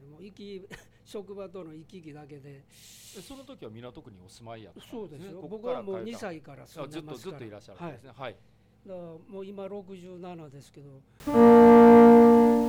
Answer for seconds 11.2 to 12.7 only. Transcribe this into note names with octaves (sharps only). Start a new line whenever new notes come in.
A#3 D4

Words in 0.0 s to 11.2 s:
もう行き職場との行き来だけで。でその時は港区にお住まいやったんそうですよ。ねここ僕はもう2から帰った歳から住あずっとんでますから。ずっといらっしゃるんですね。はい、だからもう今67ですけど